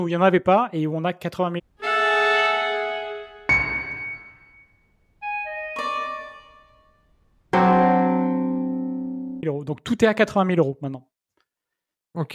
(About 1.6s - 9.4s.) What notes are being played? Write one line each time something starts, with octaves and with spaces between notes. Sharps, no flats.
G#4 A4 E5 F#5
C#7
G#5
D#5
D5 C#6
F#3 C4 D4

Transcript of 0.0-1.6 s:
où il n'y en avait pas et où on a 80